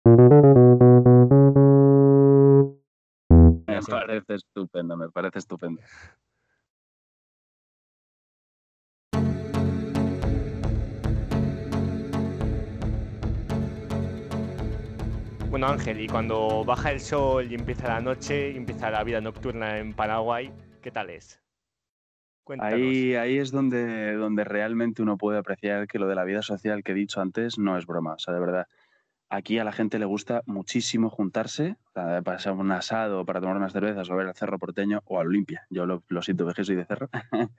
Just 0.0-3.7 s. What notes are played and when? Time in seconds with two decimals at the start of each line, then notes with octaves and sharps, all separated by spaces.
0.06 A#2
0.18 B2
0.31 D3
0.43 C#3
0.56 B2
0.81 B2
1.06 B2
1.31 C#3
1.56 C#3
3.31 E2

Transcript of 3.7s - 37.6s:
Me parece estupendo, me parece estupendo. Bueno, Ángel, y cuando baja el sol y empieza la noche y empieza la vida nocturna en Paraguay, ¿qué tal es? Ahí, ahí es donde, donde realmente uno puede apreciar que lo de la vida social que he dicho antes no es broma. O sea, de verdad, aquí a la gente le gusta muchísimo juntarse para pasar un asado, para tomar unas cervezas o ver al Cerro Porteño o a Olimpia. Yo lo, siento, que soy de Cerro.